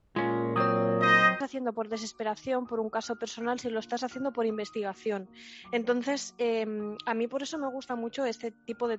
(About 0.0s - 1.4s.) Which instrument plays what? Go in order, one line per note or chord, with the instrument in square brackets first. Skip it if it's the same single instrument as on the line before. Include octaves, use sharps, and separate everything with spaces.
[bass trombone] A#2 [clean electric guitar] G#3 C#4 [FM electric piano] F4
[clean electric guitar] F#3 C4 [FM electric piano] C#5 D#6
[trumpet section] D#4 C5 D#5